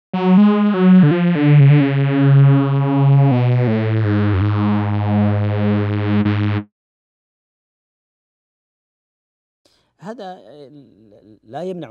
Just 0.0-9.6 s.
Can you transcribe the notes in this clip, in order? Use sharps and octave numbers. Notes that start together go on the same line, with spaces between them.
F#3
G#3
F#3
D3
F3
D3
C#3
D3
C#3
B2
A2
G#2
F#2
G#2
G#2